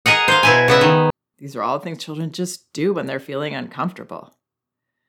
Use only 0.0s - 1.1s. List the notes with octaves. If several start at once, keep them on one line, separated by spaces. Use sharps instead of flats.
G#4 A#4 D#5 F#5
C5 F5
B2 E4 G#5
C#3 B3 E5
D#3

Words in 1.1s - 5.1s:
These are all things children just do when they're feeling uncomfortable.